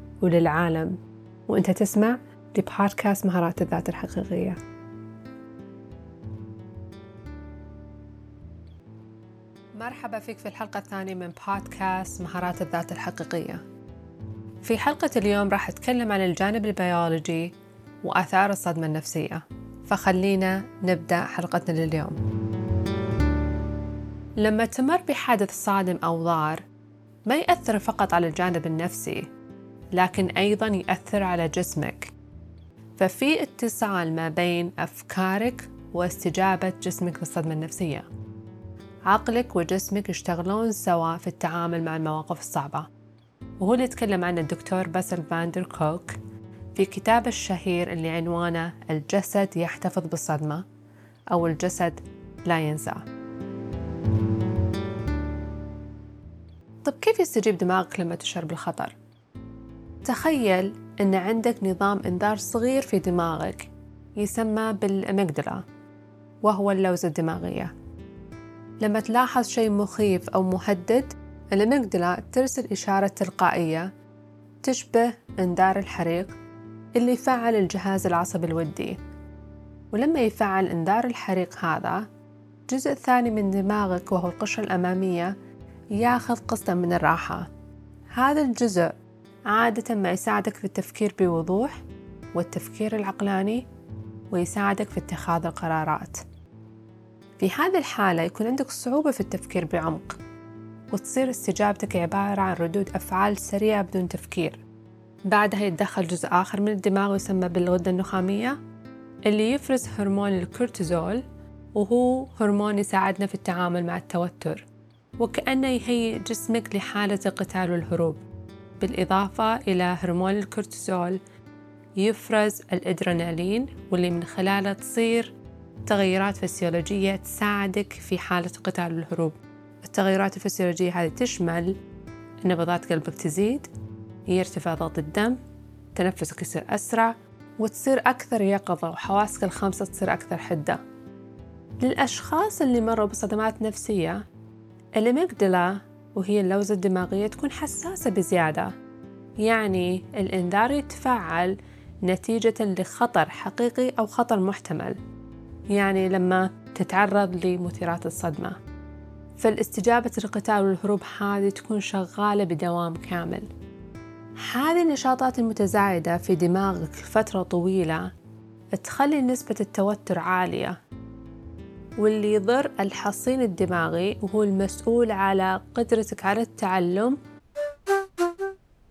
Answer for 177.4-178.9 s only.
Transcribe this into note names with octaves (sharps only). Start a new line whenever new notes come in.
D5
G4
F4
G4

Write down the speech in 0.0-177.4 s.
وللعالم. وإنت تسمع لبودكاست مهارات الذات الحقيقية. مرحبا فيك في الحلقة الثانية من بودكاست مهارات الذات الحقيقية. في حلقة اليوم راح أتكلم عن الجانب البيولوجي وآثار الصدمة النفسية. فخلينا نبدأ حلقتنا لليوم. لما تمر بحادث صادم أو ضار ما يأثر فقط على الجانب النفسي لكن أيضا يأثر على جسمك. ففي اتصال ما بين أفكارك واستجابة جسمك للصدمة النفسية. عقلك وجسمك يشتغلون سوا في التعامل مع المواقف الصعبة. وهو اللي يتكلم عنه الدكتور بيسل فان دير كولك في كتابه الشهير اللي عنوانه الجسد يحتفظ بالصدمة أو الجسد لا ينسى. طب كيف يستجيب دماغك لما تشعر بالخطر؟ تخيل أن عندك نظام إنذار صغير في دماغك يسمى بالأميجدلا وهو اللوزة الدماغية لما تلاحظ شيء مخيف أو مهدد الأميجدلا ترسل إشارة تلقائية تشبه إنذار الحريق اللي يفعل الجهاز العصبي الودي ولما يفعل إنذار الحريق هذا الجزء الثاني من دماغك وهو القشرة الأمامية ياخذ قسطا من الراحة. هذا الجزء عادة ما يساعدك في التفكير بوضوح والتفكير العقلاني ويساعدك في اتخاذ القرارات. في هذه الحالة يكون عندك صعوبة في التفكير بعمق وتصير استجابتك عبارة عن ردود أفعال سريعة بدون تفكير. بعدها يتدخل جزء آخر من الدماغ يسمى بالغدة النخامية اللي يفرز هرمون الكورتيزول وهو هرمون يساعدنا في التعامل مع التوتر. وكأنه يهيئ جسمك لحالة القتال والهروب بالإضافة إلى هرمون الكورتيزول يفرز الإدرينالين واللي من خلاله تصير تغيرات فسيولوجية تساعدك في حالة القتال والهروب التغيرات الفسيولوجية هذه تشمل نبضات قلبك تزيد يرتفع ضغط الدم تنفسك يصير أسرع وتصير أكثر يقظة وحواسك الخمسة تصير أكثر حدة. للأشخاص اللي مروا بصدمات نفسية الأميجدلا وهي اللوزة الدماغية تكون حساسة بزيادة. يعني الإنذار يتفعل نتيجة لخطر حقيقي أو خطر محتمل. يعني لما تتعرض لمثيرات الصدمة. فالاستجابة للقتال والهروب هذه تكون شغالة بدوام كامل. هذه النشاطات المتزايدة في دماغك فترة طويلة تخلي نسبة التوتر عالية. واللي يضر الحصين الدماغي وهو المسؤول على قدرتك على التعلم